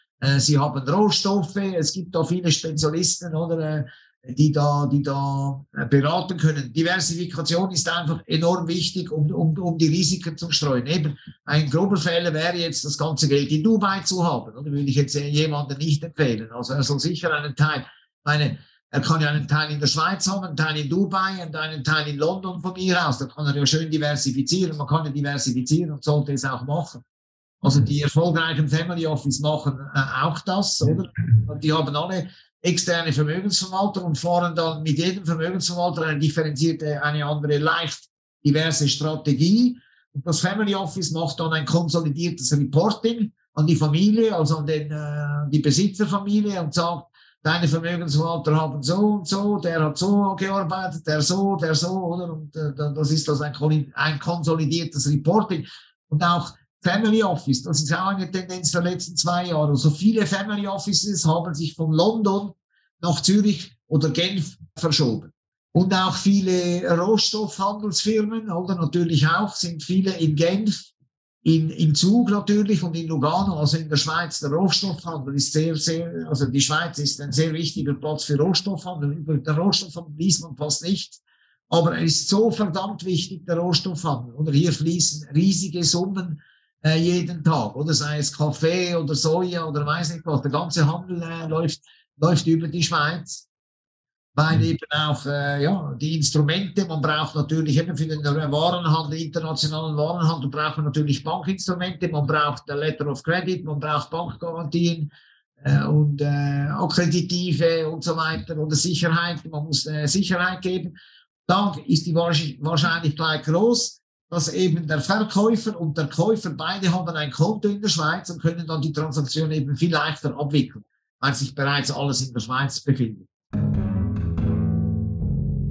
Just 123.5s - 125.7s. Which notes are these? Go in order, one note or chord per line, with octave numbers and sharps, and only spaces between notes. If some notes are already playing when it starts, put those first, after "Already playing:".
G#2 D3 G#3 C#4
F#2
E2
E2
E2 G#2 E3 A3
G#1 F#2 C#3 G#3